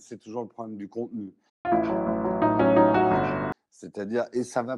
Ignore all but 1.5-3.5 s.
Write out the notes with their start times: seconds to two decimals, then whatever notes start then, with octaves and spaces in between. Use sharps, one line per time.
1.65 F4
1.72 A1 E4
1.90 F#3
2.06 A1
2.24 F#3
2.42 A2 D#4
2.59 F#3 C#4
2.76 F#3 D#4
2.94 F#3 F#4
3.11 G1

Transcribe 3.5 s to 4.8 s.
C'est-à-dire, et ça va